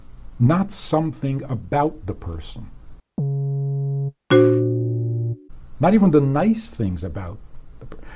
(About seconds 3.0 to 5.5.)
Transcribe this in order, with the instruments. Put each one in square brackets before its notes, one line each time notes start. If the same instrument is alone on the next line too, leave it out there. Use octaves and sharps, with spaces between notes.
[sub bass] C#3
[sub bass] A#2 [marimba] D4 F#4 C5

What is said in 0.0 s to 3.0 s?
not something about the person,